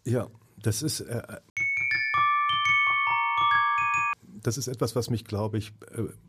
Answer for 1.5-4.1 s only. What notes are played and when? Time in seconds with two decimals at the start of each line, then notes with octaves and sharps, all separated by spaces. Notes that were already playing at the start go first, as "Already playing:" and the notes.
1.57 C#7
1.77 D7
1.91 A6
2.14 D6
2.49 G7
2.65 C#7
2.87 C#6
3.07 A#5
3.38 D6
3.51 G#6
3.78 D#7
3.94 D#7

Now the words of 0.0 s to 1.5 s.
Ja, das ist äh,